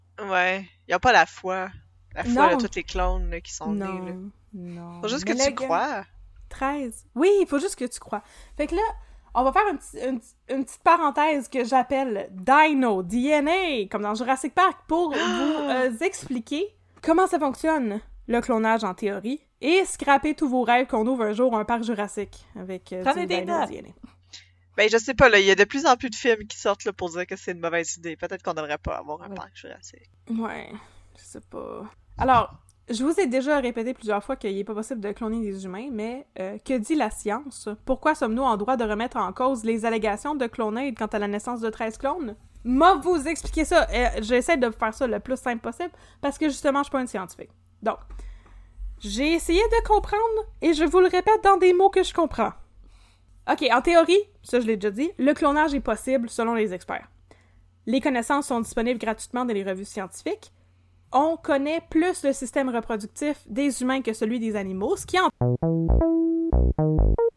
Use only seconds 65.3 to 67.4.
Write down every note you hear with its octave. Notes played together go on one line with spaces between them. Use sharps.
B2
E3
A#1
E4
B1
D#3
G#1
A#4